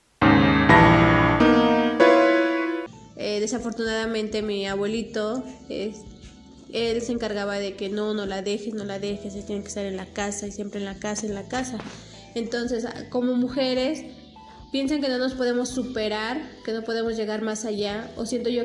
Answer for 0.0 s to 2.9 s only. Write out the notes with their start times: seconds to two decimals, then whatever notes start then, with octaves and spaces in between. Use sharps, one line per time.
0.22 D#2 G#2 C#3
0.69 A#1 G2 E3 A5 B5 A#6
1.40 A#3 B3 D#4
2.00 E4 F4 B4 C#5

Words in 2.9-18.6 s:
eh, desafortunadamente mi abuelito, él se encargaba de que no, no la dejes, no la dejes, se tiene que estar en la casa y siempre en la casa, en la casa. Entonces, como mujeres, piensan que no nos podemos superar, que no podemos llegar más allá, o siento yo